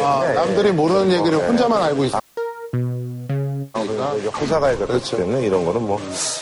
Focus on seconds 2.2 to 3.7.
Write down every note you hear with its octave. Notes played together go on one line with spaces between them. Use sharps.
A#4
B2
C#3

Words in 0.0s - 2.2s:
아, 남들이 모르는 얘기를 혼자만 알고 있으니까.